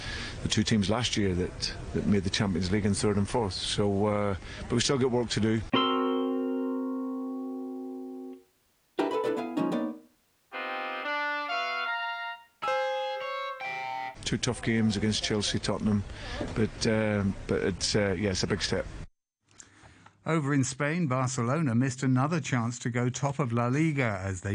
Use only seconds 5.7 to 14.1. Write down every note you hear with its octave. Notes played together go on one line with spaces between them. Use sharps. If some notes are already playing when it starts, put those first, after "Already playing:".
C4 F#4 A#4 C6 E6
D4 E4 G4 A#4 B4
A4 B4 G#5 B5
D4 E4 F#4 A4 B4 D5
B3 E4 F5 G#5
F3 G#3 A#3 C#4 D#4
A#3 B3 D#4 C#5 D5
B3 C4 D#4 F4 G4 D#5
D4
B3 F#4 E5 F5
F5 A#5
G#4 C5 E6
C#5
E5 G5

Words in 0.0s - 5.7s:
the two teams last year that, that made the Champions League in third and fourth. So, uh, but we still got work to do.